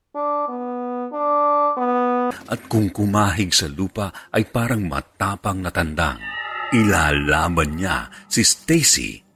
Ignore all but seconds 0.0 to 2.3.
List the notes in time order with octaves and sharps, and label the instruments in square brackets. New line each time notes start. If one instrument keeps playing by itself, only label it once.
[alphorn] D4
B3
D4
B3